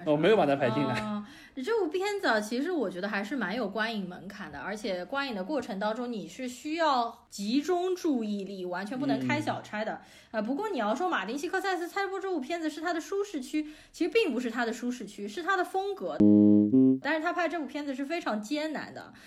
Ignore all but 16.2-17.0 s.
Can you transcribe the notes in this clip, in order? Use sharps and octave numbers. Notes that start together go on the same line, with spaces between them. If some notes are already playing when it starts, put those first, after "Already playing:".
Already playing: G#2
C3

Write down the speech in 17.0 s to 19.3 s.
但是他拍这部片子是非常艰难的，